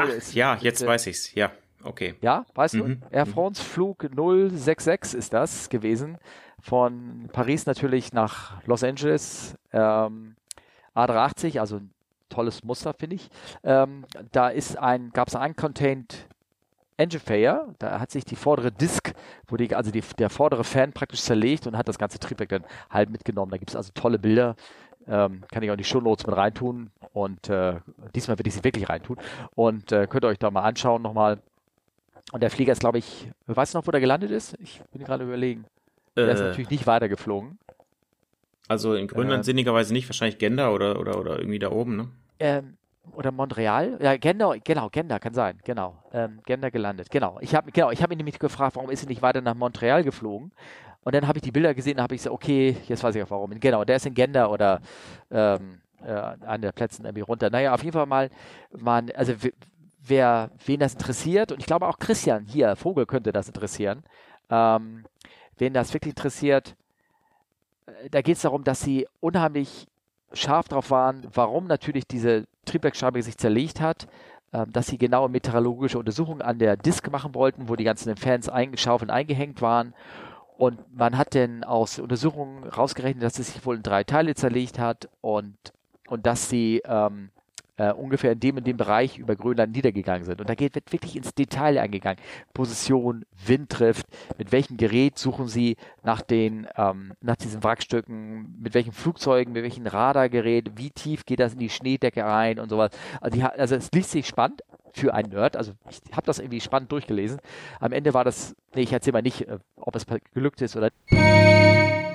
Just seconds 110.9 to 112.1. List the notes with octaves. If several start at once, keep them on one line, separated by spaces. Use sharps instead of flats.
G#2 C#3 F3 D#4 C#7